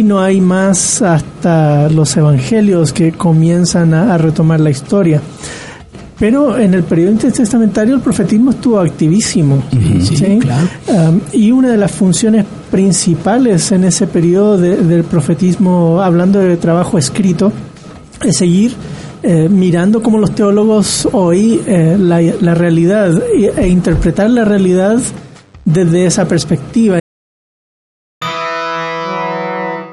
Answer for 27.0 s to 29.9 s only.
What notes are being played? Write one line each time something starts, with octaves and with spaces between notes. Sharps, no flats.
E3 D#6
F#3